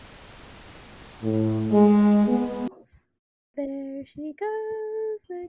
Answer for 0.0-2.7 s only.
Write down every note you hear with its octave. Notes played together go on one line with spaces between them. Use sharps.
A2
G#3
B3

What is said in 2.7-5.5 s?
There she goes